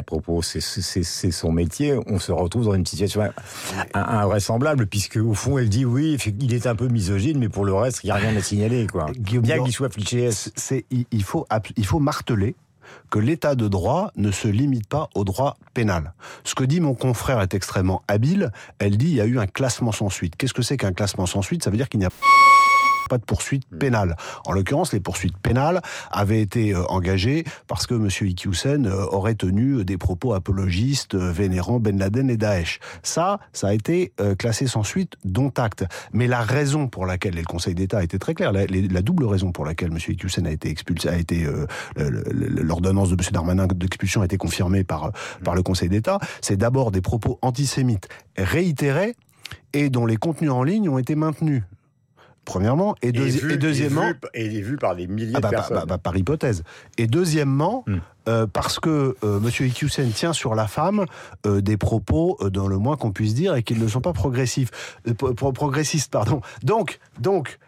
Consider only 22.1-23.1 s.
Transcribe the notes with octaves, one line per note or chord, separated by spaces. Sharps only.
C#6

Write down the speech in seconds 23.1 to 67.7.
pas de poursuite mmh. pénale. En l'occurrence, les poursuites pénales avaient été euh, engagées parce que M. Iqiyoussen euh, aurait tenu des propos apologistes euh, vénérant Ben Laden et Daesh. Ça, ça a été classé sans suite, dont acte. Mais la raison pour laquelle, et le Conseil d'État a été très clair, la, double raison pour laquelle M. Iqiyoussen a été expulsé, a été l'ordonnance de M. Darmanin d'expulsion a été confirmée par par le Conseil d'État, c'est d'abord des propos antisémites réitérés et dont les contenus en ligne ont été maintenus. Premièrement, et, deuxièmement, et vu, vu, par des milliers ah bah, de bah, personnes. Bah, par hypothèse. Et deuxièmement, hmm. euh, parce que euh, Monsieur tient sur la femme euh, des propos, euh, dans le moins qu'on puisse dire, et qu'ils ne sont pas progressifs, progressistes, pardon. Donc, donc,